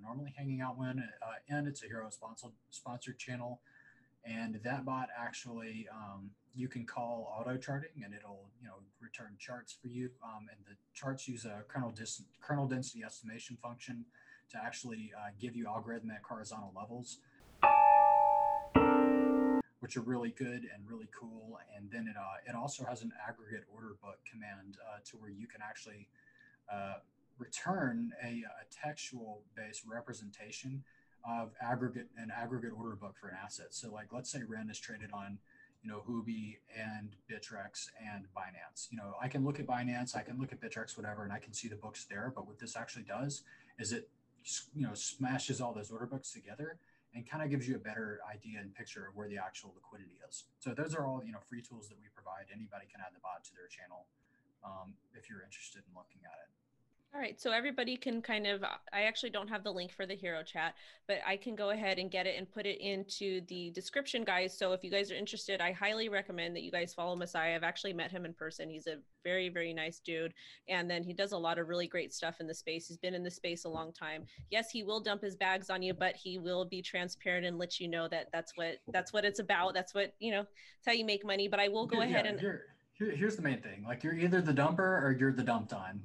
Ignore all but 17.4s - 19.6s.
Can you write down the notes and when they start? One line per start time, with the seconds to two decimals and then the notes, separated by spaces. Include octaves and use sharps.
17.63 D5 G#5 A5 D6
18.76 C4 D4 A4 A#4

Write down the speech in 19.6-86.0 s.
which are really good and really cool. And then it, uh, it also has an aggregate order book command uh, to where you can actually uh, return a, a textual based representation of aggregate an aggregate order book for an asset. So like let's say Ren is traded on, you know, Huobi and Bittrex and Binance. You know, I can look at Binance, I can look at Bittrex, whatever, and I can see the books there. But what this actually does is it, you know, smashes all those order books together and kind of gives you a better idea and picture of where the actual liquidity is. So those are all, you know, free tools that we provide. Anybody can add the bot to their channel um, if you're interested in looking at it. All right, so everybody can kind of, I actually don't have the link for the hero chat, but I can go ahead and get it and put it into the description, guys. So if you guys are interested, I highly recommend that you guys follow Messiah. I've actually met him in person. He's a very, very nice dude. And then he does a lot of really great stuff in the space. He's been in the space a long time. Yes, he will dump his bags on you, but he will be transparent and let you know that that's what, that's what it's about. That's what, you know, it's how you make money. But I will go yeah, ahead and here, here's the main thing. Like you're either the dumper or you're the dumped on.